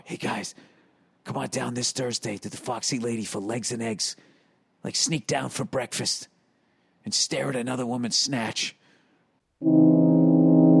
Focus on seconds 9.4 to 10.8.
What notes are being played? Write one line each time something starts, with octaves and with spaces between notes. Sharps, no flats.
C#3 E3 C4 D#4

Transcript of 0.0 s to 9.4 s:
Hey guys, come on down this Thursday to the Foxy Lady for legs and eggs. Like sneak down for breakfast and stare at another woman's snatch